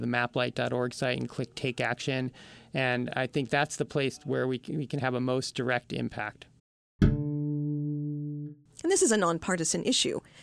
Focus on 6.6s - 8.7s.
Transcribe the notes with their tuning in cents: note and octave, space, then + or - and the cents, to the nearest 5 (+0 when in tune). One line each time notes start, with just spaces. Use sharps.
D3 +5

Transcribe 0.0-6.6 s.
the maplight.org site and click Take Action. And I think that's the place where we, we can have a most direct impact.